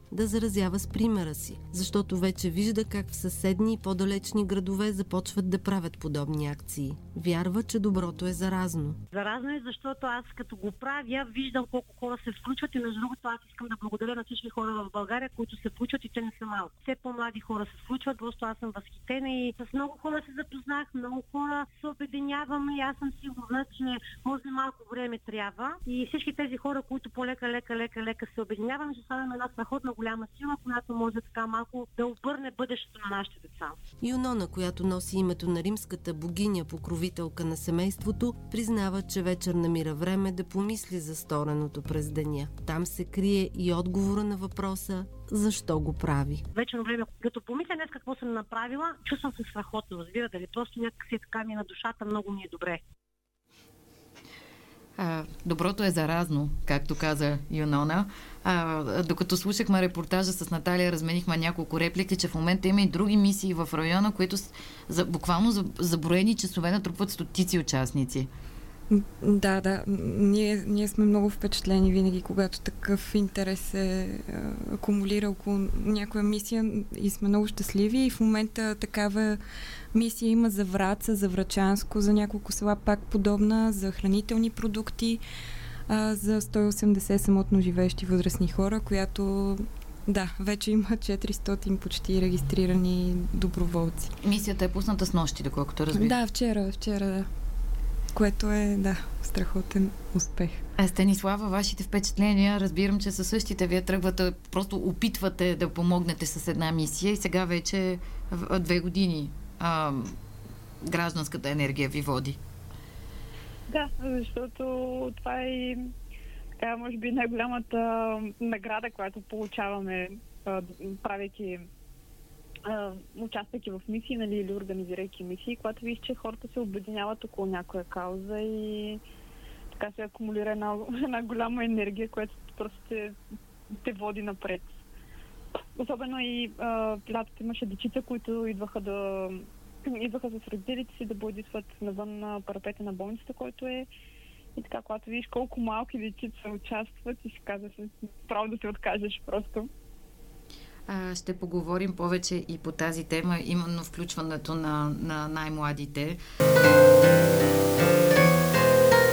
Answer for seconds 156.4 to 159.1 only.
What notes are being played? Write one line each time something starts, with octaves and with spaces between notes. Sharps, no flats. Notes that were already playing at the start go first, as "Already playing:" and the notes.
Already playing: G#2 C3 D#3 G#3
B4
G2 C5
E3 G3
G2
D3 F3
D5
E2 C#5
B2 G#3 C5
B2 A#4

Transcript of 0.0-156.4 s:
да заразява с примера си, защото вече вижда как в съседни и по-далечни градове започват да правят подобни акции. Вярва, че доброто е заразно. Заразно е, защото аз като го правя, виждам колко хора се включват и между другото аз искам да благодаря на всички хора в България, които се включват и те не са малко. Все по-млади хора се случват, просто аз съм възхитена и с много хора се запознах, много хора се обединяваме и аз съм сигурна, че може малко време трябва и всички тези хора, които полека, лека, лека, лека се обединяваме, ще станем една страхотна голяма сила, която може така малко да обърне бъдещето на нашите деца. Юнона, която носи името на римската богиня, покровителка на семейството, признава, че вечер намира време да помисли за стореното през деня. Там се крие и отговора на въпроса защо го прави. Вечерно време, като помисля днес какво съм направила, чувствам се страхотно, разбирате ли? Просто някак си така ми е на душата, много ми е добре. А, доброто е заразно, както каза Юнона. А, докато слушахме репортажа с Наталия, разменихме няколко реплики, че в момента има и други мисии в района, които за, буквално за, за броени часове натрупват стотици участници. Да, да. Ние, ние сме много впечатлени винаги, когато такъв интерес се акумулира около някоя мисия и сме много щастливи. И в момента такава мисия има за Враца, за Врачанско, за няколко села пак подобна, за хранителни продукти, а, за 180 самотно живеещи възрастни хора, която да, вече има 400 почти регистрирани доброволци. Мисията е пусната с нощи, доколкото разбирам. Да, вчера, вчера, да което е, да, страхотен успех. А Станислава, вашите впечатления, разбирам, че със същите вие тръгвате, просто опитвате да помогнете с една мисия и сега вече две години а, гражданската енергия ви води. Да, защото това е така, може би най-голямата награда, която получаваме, правейки участвайки в мисии нали, или организирайки мисии, когато виж, че хората се обединяват около някоя кауза и така се акумулира една, една голяма енергия, която просто те, те води напред. Особено и лятото имаше дечица, които идваха да идваха с родителите си да бодисват навън на парапета на болницата, който е и така, когато видиш колко малки дечица участват и си казваш, право да се откажеш просто ще поговорим повече и по тази тема, именно включването на, на най-младите